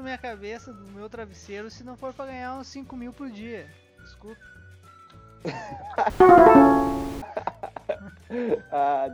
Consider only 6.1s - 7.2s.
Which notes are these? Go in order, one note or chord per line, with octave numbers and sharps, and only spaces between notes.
F#4
F4
E4
A4
C#4